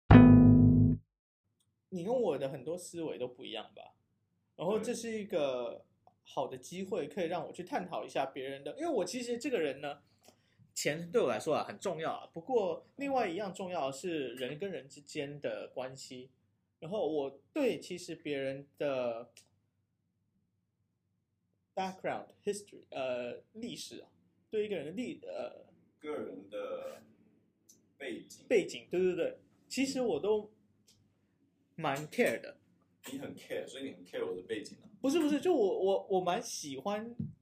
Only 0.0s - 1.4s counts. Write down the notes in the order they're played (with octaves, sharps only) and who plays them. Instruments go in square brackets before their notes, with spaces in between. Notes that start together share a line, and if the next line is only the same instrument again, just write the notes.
[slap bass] G#1 A2 D#3 B3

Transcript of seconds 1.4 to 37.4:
你跟我的很多思维都不一样吧。然后这是一个好的机会，可以让我去探讨一下别人的。因为我其实这个人呢，钱对我来说啊很重要啊。不过另外一样重要的是人跟人之间的关系。然后我对其实别人的 background history 呃历史啊。对一个人的历呃个人的背景背景，对对对，其实我都 蛮 care 的。你很 care，所以你很 care 我的背景啊？不是不是，就我我我蛮喜欢